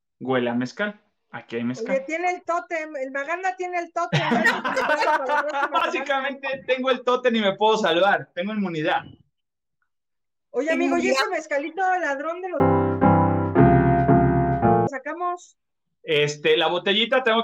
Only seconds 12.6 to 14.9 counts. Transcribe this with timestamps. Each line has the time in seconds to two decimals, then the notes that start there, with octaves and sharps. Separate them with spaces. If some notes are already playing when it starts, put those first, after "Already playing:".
Already playing: G2 E3 G3 C4
13.01 G2 E3 G3 C4
13.55 C#2 C3 F3
14.08 C#2 C3 F3
14.62 A#2 F3 A3